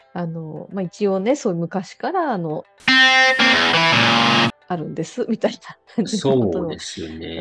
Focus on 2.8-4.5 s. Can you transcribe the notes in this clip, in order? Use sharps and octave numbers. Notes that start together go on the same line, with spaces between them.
C4
A#3 C4
E2
E3 E4
C#2 A#2